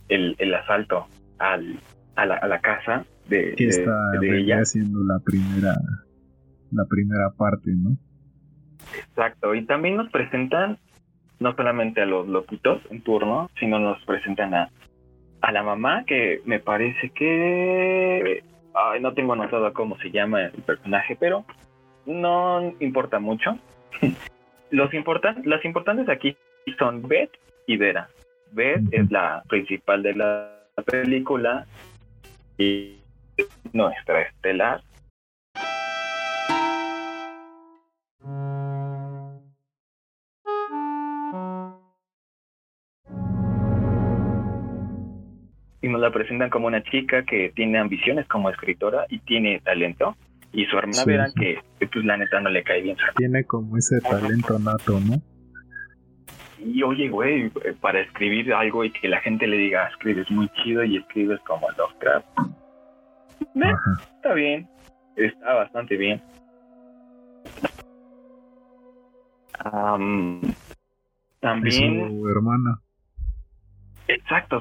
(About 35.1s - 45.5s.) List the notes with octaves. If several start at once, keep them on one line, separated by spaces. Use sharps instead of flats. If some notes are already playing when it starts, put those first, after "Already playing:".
E5 G5
E4 A#5
C#3
G#4
D4
F#3
G1 F#2 A#2 F#3 G#3 C#4